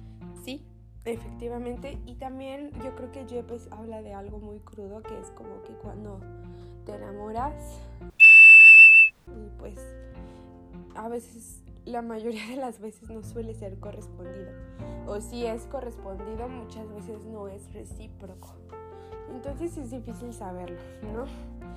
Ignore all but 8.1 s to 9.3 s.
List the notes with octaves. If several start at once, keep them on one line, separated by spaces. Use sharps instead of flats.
E7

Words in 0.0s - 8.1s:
sí, efectivamente. Y también yo creo que Jepes habla de algo muy crudo, que es como que cuando te enamoras,